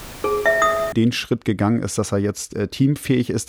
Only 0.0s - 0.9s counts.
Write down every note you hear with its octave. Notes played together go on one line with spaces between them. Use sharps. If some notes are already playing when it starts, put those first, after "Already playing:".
G#4
E5
D#6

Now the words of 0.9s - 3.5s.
den Schritt gegangen ist, dass er jetzt äh, teamfähig ist.